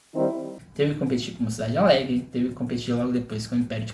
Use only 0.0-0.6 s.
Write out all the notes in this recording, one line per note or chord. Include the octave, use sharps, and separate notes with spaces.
D#3 G3 C4 D#4 E4